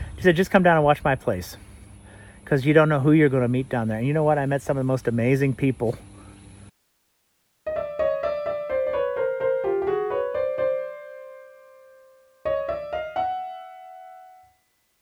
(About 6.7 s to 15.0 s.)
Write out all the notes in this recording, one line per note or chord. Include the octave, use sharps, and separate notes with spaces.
D#5
D5 E5
C#5 D#5
D5 E5
D5 E5
C5 D5
D5
B4 C#5
A#4 C5
A#4 C5
F4 G4
G4
F#4 G#4
B4 C#5
C5 D5
C5 D5
C#5 D#5
D5 E5
D#5 F5
E5 F#5